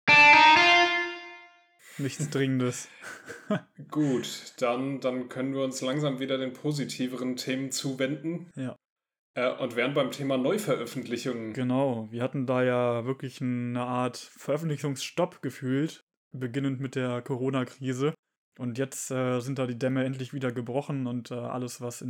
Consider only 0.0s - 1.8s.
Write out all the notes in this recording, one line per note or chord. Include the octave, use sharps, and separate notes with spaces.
D4
D#4
F4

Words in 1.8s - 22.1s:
nichts Dringendes. Gut, dann, dann können wir uns langsam wieder den positiveren Themen zuwenden. Ja. Äh, und wären beim Thema Neuveröffentlichungen. Genau, wir hatten da ja wirklich eine Art Veröffentlichungsstopp gefühlt, beginnend mit der Corona-Krise. Und jetzt äh, sind da die Dämme endlich wieder gebrochen und äh, alles, was in